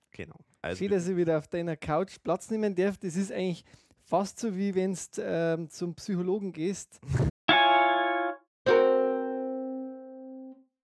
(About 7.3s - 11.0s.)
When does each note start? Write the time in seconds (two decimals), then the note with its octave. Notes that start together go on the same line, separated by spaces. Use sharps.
7.49 E4 F4 C#5 G#5
8.66 C4 F#4 A#4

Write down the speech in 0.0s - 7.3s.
Genau. Also Schön, dass ich wieder auf deiner Couch Platz nehmen darf. Das ist eigentlich fast so wie wenn du ähm, zum Psychologen gehst.